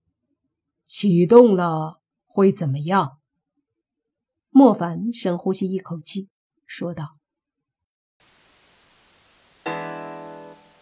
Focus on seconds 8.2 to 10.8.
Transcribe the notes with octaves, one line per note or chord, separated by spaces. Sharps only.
E3 G#3 B3 D4 E4